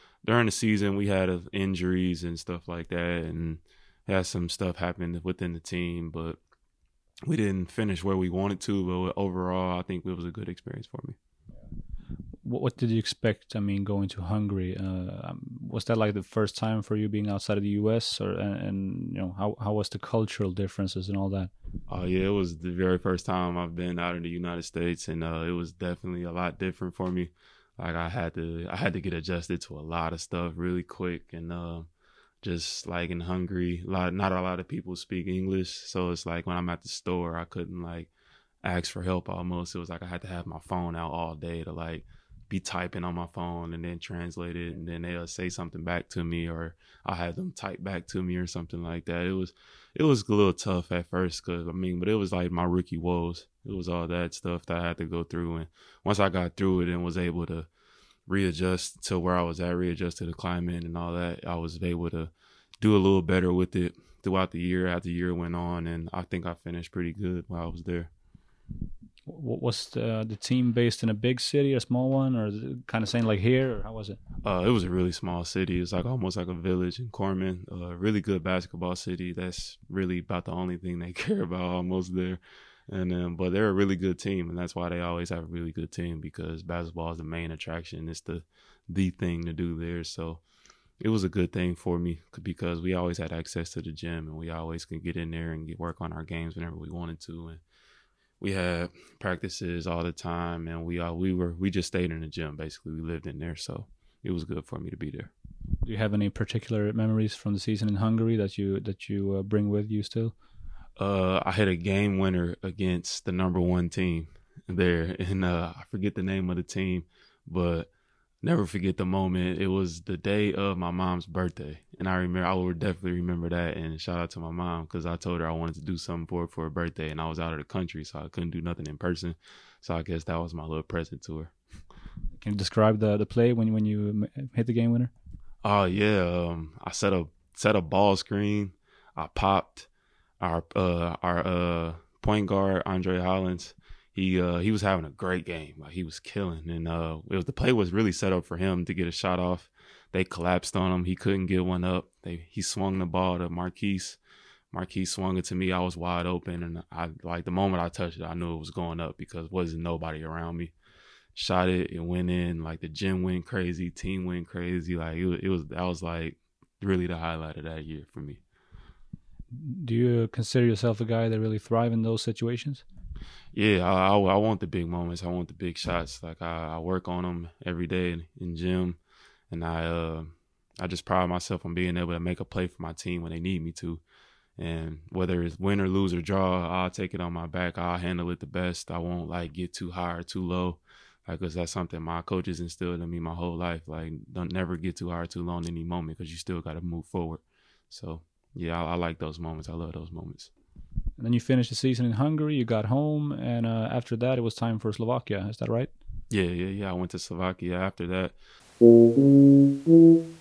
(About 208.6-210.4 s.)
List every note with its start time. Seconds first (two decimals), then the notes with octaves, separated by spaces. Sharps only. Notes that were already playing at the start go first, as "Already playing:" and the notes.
208.81 A#2
209.17 C#3
209.87 E3